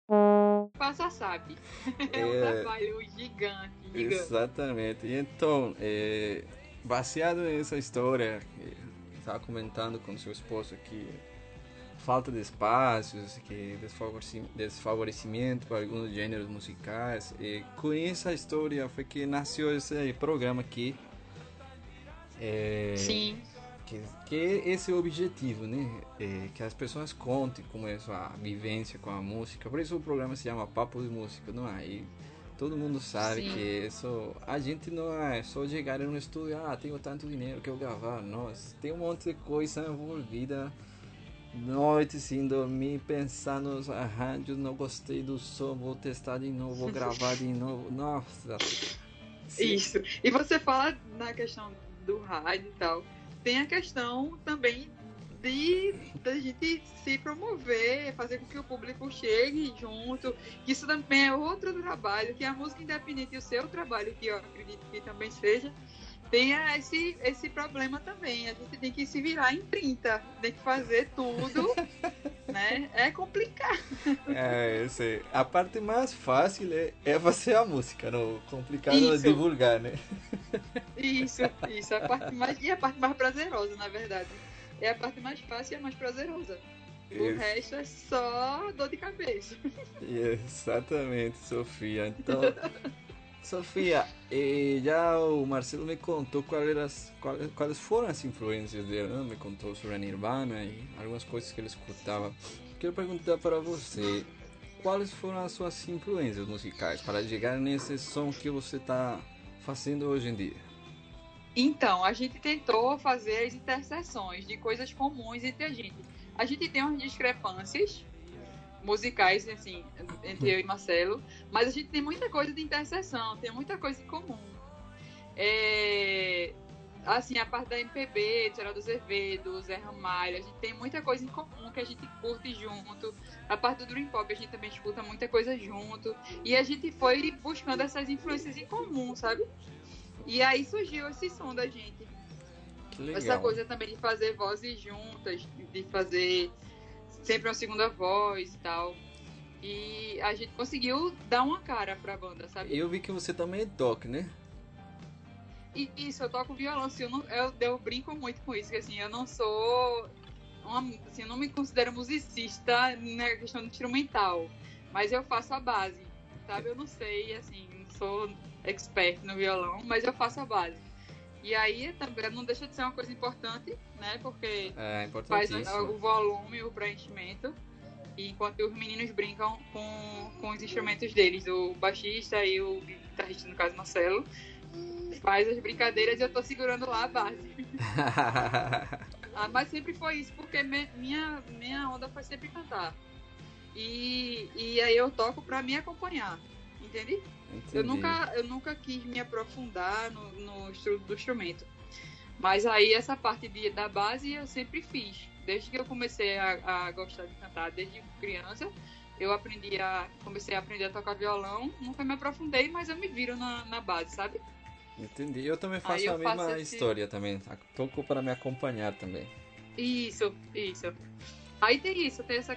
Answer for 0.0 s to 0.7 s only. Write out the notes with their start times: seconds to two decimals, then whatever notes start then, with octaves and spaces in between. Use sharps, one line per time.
0.11 G#3